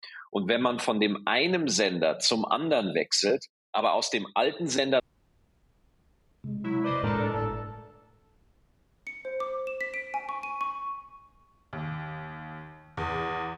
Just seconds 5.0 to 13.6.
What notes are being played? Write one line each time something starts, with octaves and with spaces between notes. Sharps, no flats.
C3 G#3
F#3 E4
B4 C5 D5 D#5
A2 G#3 D4 A4 A#4 D5 A#5
G1 A2 A4
C#7
C5
D6
E7
B6
D7
G#5
C#6
D#7
C#6
D#2
E2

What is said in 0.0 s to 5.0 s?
Und wenn man von dem einen Sender zum anderen wechselt, aber aus dem alten Sender